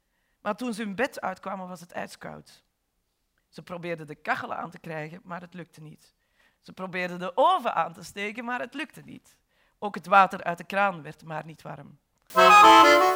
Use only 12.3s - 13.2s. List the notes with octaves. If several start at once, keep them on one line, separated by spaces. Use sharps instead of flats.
F#3 C5 E5
G#5 D#6
E4 A4 C6
D4 F4 A4
F#4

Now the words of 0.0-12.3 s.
Maar toen ze hun bed uitkwamen, was het ijskoud. Ze probeerden de kachel aan te krijgen, maar het lukte niet. Ze probeerden de oven aan te steken, maar het lukte niet. Ook het water uit de kraan werd maar niet warm.